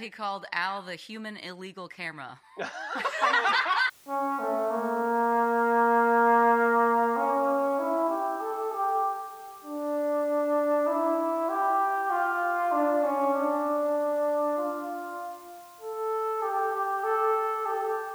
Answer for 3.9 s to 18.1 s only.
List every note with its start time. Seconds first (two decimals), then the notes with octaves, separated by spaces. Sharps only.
4.09 C#4
4.39 A3
4.70 A#3
7.17 C#4
7.79 E4
8.09 G4
8.41 A4
8.71 G4
9.64 D4
10.87 E4
11.49 G4
12.10 F4
12.72 D4
13.03 C#4
13.34 D4
14.58 F4
15.80 A4
16.42 G4
16.73 G4
17.04 A4
17.66 G4